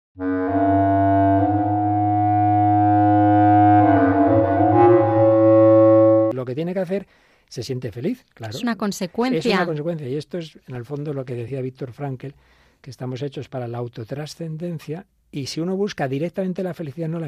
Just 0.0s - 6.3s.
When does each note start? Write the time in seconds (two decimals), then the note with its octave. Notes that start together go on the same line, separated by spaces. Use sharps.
0.17 F#2
0.48 G2
1.39 G#2
3.81 G2
3.96 F#2
4.12 G2
4.27 A2
4.42 G2
4.57 G#2
4.72 A#2
4.88 A2
5.03 A2